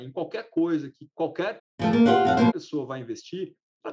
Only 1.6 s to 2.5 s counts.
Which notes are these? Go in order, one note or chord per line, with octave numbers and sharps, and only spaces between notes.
C#3 F3 A3
A#3
F4 G4 C5 F5 F#5
F2 F5 F#5
B2 F3 A#3 C5